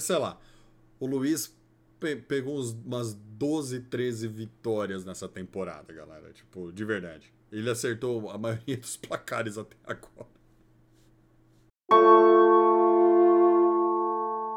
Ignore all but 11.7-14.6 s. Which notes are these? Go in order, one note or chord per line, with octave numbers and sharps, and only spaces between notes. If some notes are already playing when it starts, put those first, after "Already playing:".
A3 F4 C#6